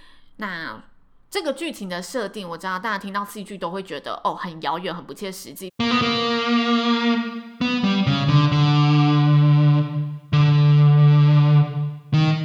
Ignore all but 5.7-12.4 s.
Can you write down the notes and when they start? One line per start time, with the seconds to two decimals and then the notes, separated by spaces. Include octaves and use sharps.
5.80 A#3
5.91 B3
6.02 A#3
7.61 B3
7.84 G3
8.07 C#3
8.29 D3
8.52 D3
10.33 D3
12.14 D#3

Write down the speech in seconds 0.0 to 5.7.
那这个剧情的设定，我知道大家听到戏剧都会觉得哦，很遥远，很不切实际。